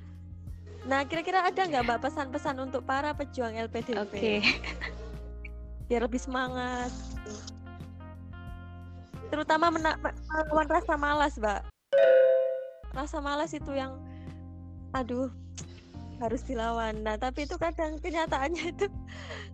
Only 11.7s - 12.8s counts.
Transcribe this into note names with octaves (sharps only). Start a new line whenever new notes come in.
C#5
E5
C5